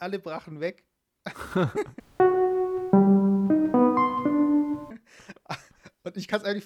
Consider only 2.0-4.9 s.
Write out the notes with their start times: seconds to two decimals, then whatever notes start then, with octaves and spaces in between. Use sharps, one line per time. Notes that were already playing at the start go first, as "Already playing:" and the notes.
2.20 F#4
2.93 G3
3.50 D#4
3.74 B3
3.97 C6
4.25 D4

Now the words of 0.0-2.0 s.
alle brachen weg.